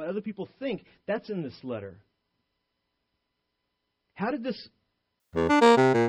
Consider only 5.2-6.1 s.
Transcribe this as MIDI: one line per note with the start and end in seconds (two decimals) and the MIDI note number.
5.35 5.47 40
5.49 5.61 62
5.61 5.76 58
5.77 5.92 48
5.94 6.06 46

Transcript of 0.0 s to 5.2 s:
what other people think. That's in this letter. How did this